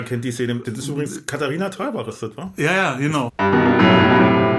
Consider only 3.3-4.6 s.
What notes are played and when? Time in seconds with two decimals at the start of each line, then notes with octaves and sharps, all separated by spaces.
3.39 G2
3.52 B2 D#3
3.65 G2 B2
3.79 F#2 A2
3.89 G2
3.99 F#2 A2
4.09 G2 B2
4.19 A2 C3